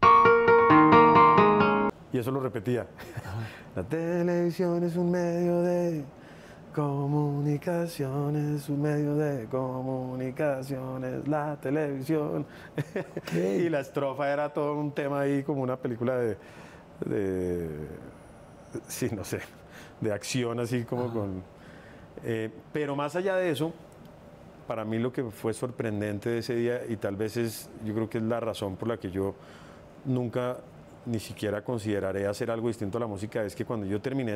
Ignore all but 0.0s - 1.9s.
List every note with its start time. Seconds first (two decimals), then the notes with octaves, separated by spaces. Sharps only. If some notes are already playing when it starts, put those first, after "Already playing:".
0.03 A#3 C#6
0.25 A#4
0.48 A#4
0.58 C#6
0.70 D#3 C6
0.92 A#3 A#5
1.15 A#3 C6
1.38 G#3
1.60 C#4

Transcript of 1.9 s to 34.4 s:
Y eso lo repetía. La televisión es un medio de comunicación, es un medio de comunicaciones, la televisión. y la estrofa era todo un tema ahí como una película de, de sí, no sé, de acción así como con... eh, pero más allá de eso, para mí lo que fue sorprendente de ese día y tal vez es, yo creo que es la razón por la que yo nunca ni siquiera consideraré hacer algo distinto a la música, es que cuando yo terminé de